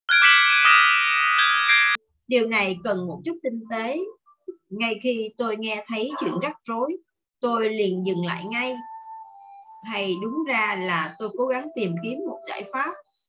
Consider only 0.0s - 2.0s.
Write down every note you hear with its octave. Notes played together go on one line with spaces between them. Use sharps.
F6 F#6 G#6 D7
D6 G6 B6 C#7 E7 F#7
G#6 D#7
D6 D#6 F6 A#6 C#7 D#7
F6 G6 G#6
G6 G#6 A#6 C7 D7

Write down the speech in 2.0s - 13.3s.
Điều này cần một chút tinh tế. Ngay khi tôi nghe thấy chuyện rắc rối, tôi liền dừng lại ngay. Hay đúng ra là tôi cố gắng tìm kiếm một giải pháp.